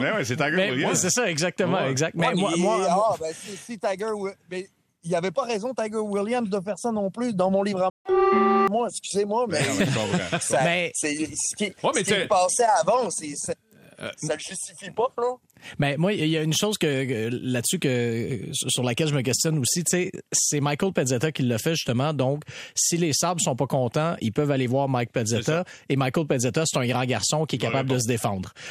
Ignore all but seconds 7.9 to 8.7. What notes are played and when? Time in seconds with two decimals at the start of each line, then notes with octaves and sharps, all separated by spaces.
8.08 F#4 G4
8.32 A3